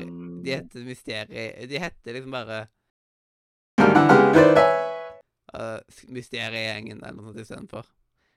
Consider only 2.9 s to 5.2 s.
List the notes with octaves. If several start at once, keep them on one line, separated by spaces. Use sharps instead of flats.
D2 G#2 D#3 G3 A#3 F6
D3 E3 F#5
C#3 G#3 B3 G4 F#5 F6
D#3 E4 B4 C5 D5
B4 C#5 E5 G#5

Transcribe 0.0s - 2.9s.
De heter Mysterie... De heter liksom bare